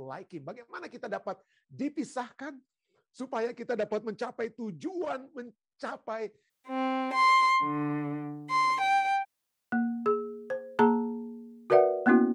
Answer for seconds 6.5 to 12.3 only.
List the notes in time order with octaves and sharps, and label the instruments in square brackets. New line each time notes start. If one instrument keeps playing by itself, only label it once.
[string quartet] C4
C6
D3
C6
G5
[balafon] A#3
G#4
C5
A#3 G#4 A5 A#5
F#4 A#4 B4 D5 E5 F#5
A#3 B3 C#4 E4 F#4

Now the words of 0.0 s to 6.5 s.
like Him? Bagaimana kita dapat dipisahkan supaya kita dapat mencapai tujuan, mencapai